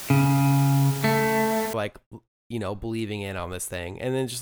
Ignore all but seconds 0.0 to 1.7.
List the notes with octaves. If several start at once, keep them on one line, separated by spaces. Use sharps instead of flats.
C#3
A3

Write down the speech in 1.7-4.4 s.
like, you know, believing in on this thing. And then just